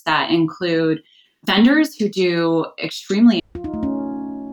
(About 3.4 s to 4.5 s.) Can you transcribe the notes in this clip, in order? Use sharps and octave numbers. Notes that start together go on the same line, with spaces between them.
F4
D#4
A3
C#4